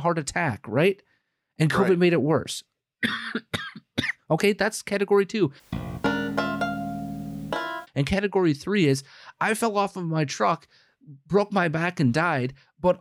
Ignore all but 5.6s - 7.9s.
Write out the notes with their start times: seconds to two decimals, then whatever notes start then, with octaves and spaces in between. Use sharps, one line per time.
5.72 F1 A#1
6.04 D#1 G#3 C#4 D4 A#4
6.37 F4 E5
6.61 F5
7.53 E4 F4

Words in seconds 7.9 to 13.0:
and category 3 is i fell off of my truck broke my back and died but